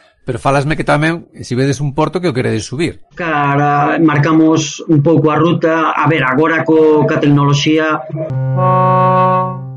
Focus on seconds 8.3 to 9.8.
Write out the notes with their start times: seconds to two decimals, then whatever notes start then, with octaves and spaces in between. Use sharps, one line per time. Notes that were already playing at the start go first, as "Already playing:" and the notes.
Already playing: C3
8.56 F#3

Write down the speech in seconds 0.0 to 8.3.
Pero falasme que tamén, se vedes un porto que o queredes subir. Cara, marcamos un pouco a ruta. A ver, agora co, ca tecnoloxía,